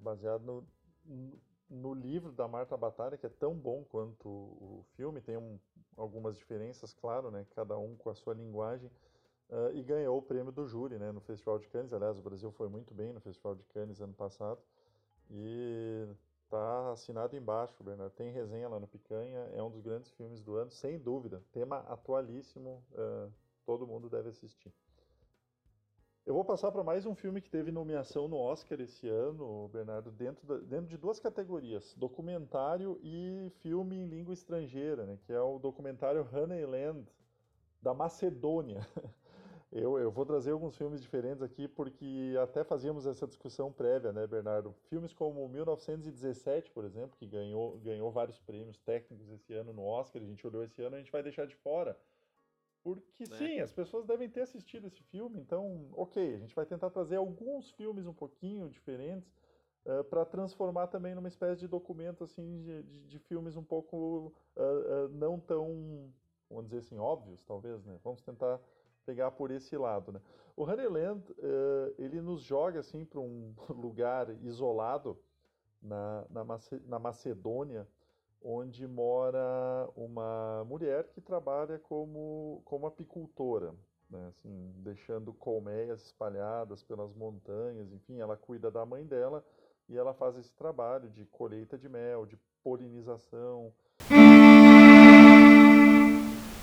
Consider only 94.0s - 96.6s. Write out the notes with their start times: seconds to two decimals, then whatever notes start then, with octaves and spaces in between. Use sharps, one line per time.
94.12 A3 D4